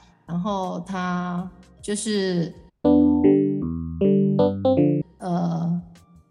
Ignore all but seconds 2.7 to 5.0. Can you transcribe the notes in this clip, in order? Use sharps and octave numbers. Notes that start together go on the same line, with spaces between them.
E2 B3 D4
D3 G3
E2
D3 G3
G2 B3 D4
C4
D3 F3